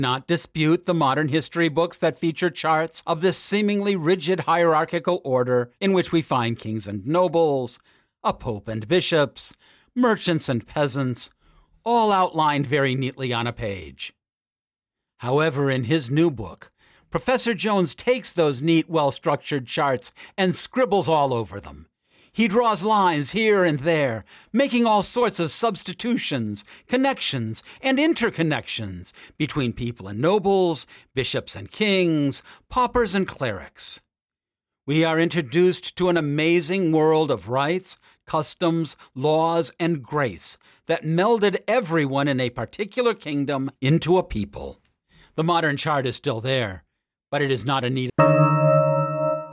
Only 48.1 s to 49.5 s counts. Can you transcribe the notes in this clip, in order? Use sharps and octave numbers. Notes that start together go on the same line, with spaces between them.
D3 D#3 C#5 D#5 A#5 E6